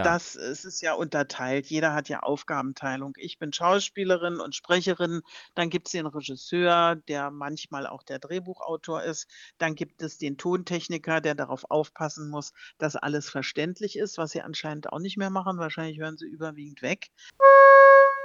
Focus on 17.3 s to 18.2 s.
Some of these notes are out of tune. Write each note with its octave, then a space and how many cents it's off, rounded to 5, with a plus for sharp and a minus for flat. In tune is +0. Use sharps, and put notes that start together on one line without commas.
C#5 -20